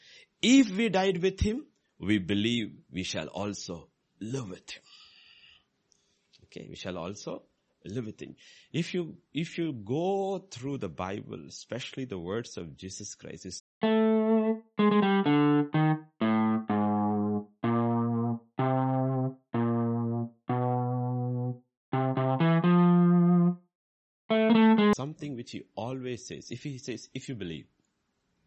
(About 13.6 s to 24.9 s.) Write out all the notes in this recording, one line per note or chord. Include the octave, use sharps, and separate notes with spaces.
A3
G#3
G#3
G3
D3
D#3
A2
G#2
A#2
C3
A#2
B2
C3
C3
E3
F3
A3
A#3
A3
G#3